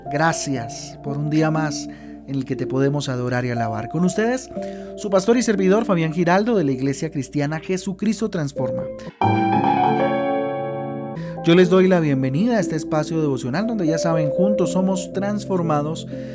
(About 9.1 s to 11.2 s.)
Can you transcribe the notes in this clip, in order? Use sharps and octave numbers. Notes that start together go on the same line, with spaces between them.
A2 E3 G3 G5
C#3 F3 G#3 G#5
G5
G#5
F#5
C#3 F3 A3 G5
C#5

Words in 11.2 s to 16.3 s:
Yo les doy la bienvenida a este espacio devocional donde ya saben, juntos somos transformados